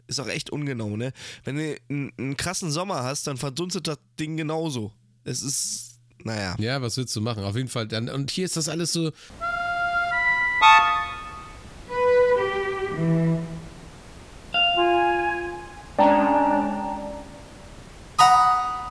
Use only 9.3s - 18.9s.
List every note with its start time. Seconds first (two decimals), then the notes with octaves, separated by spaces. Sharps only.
9.42 F5
10.12 B5
10.62 F5 A5 C#6 D#6
11.91 B4
12.36 G4
12.92 E3
14.54 F5
14.77 F4 G#5
15.99 G#3 C#4 D4 D5 G5 A5 A#5
18.19 F#5 A#5 B5 D#6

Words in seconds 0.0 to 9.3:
Ist auch echt ungenau, ne? Wenn du einen, einen krassen Sommer hast, dann verdunstet das Ding genauso. Es ist, naja. Ja, was willst du machen? Auf jeden Fall. Dann, und hier ist das alles so,